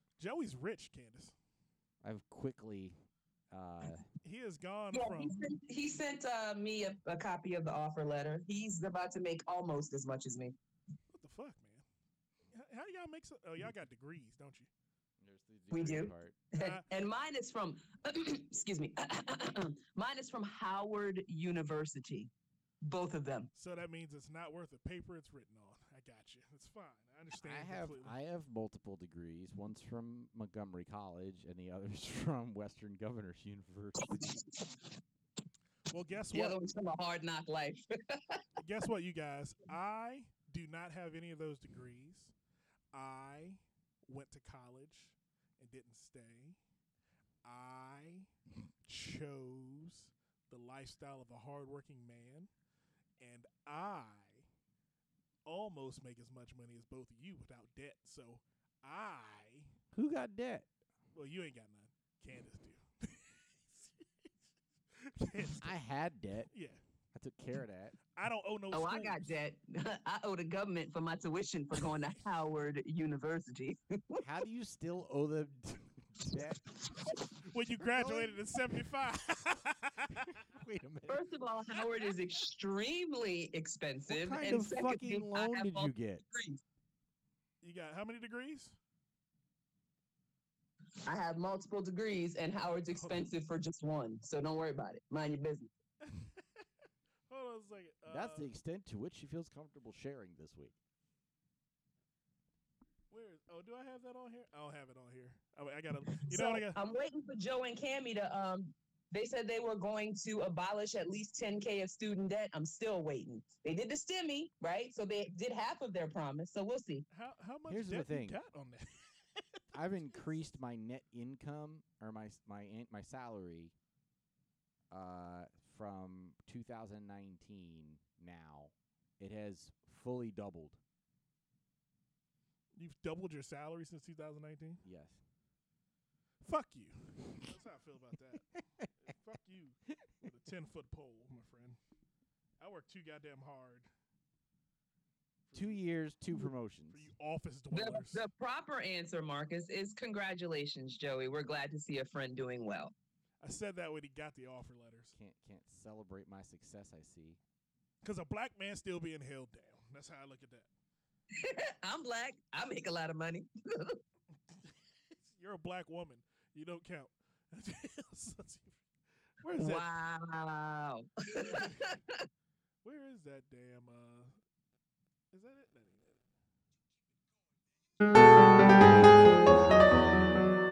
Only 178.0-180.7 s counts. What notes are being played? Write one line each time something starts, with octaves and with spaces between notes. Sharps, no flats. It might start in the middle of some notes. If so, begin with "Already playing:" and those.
Already playing: G#3
B2 A4
G3
G3
G4
G#2 G#4
G#3 G#4
F3 G#4
E2 C#5
F#3 D#5
D5
E2
F#3
F#3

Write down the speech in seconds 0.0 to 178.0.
Joey's rich, Kandyce. I've quickly. Uh, He has gone Yeah, from he sent, he sent uh, me a, a copy of the offer letter. He's about to make almost as much as me. what the fuck, man? How, how y'all make so? Oh, y'all got degrees, don't you? there's the We do. Part. Uh, and mine is from, excuse me, mine is from Howard University. Both of them. So that means it's not worth the paper it's written on. I got you. It's fine. I understand. I have completely. I have multiple degrees. One's from Montgomery College, and the other's from Western Governors University. well, guess The what? other one's from a hard knock life. guess what, you guys? I do not have any of those degrees. I went to college and didn't stay. I chose the lifestyle of a hardworking man, and I almost make as much money as both of you without debt. So I, Who got debt? well, you ain't got none. Kandyce do. Kandyce. I had debt. yeah, I took care of that. I don't owe no. Oh, I got debt. I owe the government for my tuition for going to Howard University. How do you still owe them debt? when you graduated in 75. Wait a minute. First of all, Howard is extremely expensive. What kind and of fucking I loan did you get? degrees. you got how many degrees? I have multiple degrees, and Howard's expensive for just one. So don't worry about it. Mind your business. Hold on a second. That's the Uh, extent to which she feels comfortable sharing this week. Where is? Oh, do I have that on here? I don't have it on here. Oh, I gotta. You so know what I got? I'm waiting for Joe and Cammy to. Um, they said they were going to abolish at least 10k of student debt. I'm still waiting. They did the stimmy, right? So they did half of their promise. So we'll see. How how much Here's the debt you thing. got on that? I've increased my net income or my my my salary uh from 2019 now, it has fully doubled. You've doubled your salary since 2019. Yes. Fuck you. That's how I feel about that. Fuck you with a 10 foot pole, my friend. I work too goddamn hard. Two years, two promotions. For you office The, dwellers. the proper answer, Marcus, is congratulations, Joey. We're glad to see a friend doing well. I said that when he got the offer letters. Can't can't celebrate my success. I see. Because a black man still being held down. That's how I look at that. I'm black. I make a lot of money. You're a black woman. You don't count. Where is that? Wow. Where is that damn? Uh, is that it? That ain't it.